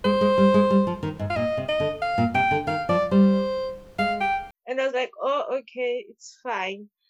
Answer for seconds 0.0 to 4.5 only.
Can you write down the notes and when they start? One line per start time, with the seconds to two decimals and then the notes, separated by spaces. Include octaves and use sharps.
0.04 G#3 C5
0.21 G#3
0.38 G3
0.54 G#3
0.70 G3
0.87 F3
1.03 D#3
1.19 G#2
1.30 F5
1.36 A#2 D#5
1.57 C3
1.69 D#5
1.80 D3
2.02 F5
2.18 A#2
2.34 C3 G5
2.51 D3
2.67 D#3 F5
2.89 F3 D5
3.11 G3 C5
3.99 G#3 F5
4.21 G5